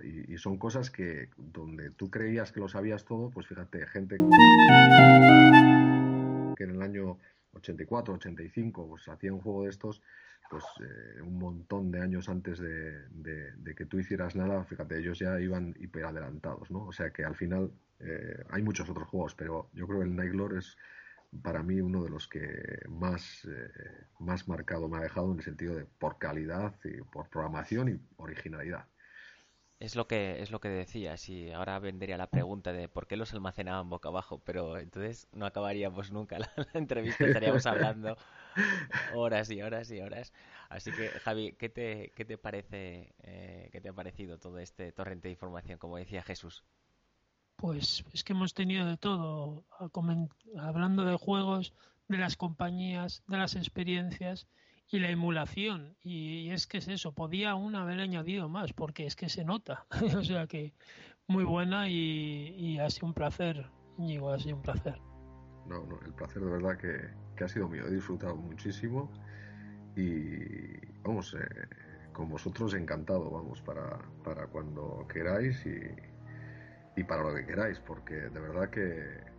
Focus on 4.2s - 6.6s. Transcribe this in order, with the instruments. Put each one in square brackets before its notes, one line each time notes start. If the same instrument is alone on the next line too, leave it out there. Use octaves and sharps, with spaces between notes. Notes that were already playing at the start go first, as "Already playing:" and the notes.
Already playing: [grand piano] F3 D#4
[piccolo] A5
[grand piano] A#3 [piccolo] A#5
[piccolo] A5
[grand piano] C3 [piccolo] F#5
[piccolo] F#5
[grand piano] C3 [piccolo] F5
[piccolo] F5
[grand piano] D#4 [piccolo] F#5
[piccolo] A5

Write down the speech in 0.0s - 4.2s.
Y, y, son cosas que donde tú creías que lo sabías todo, pues fíjate, gente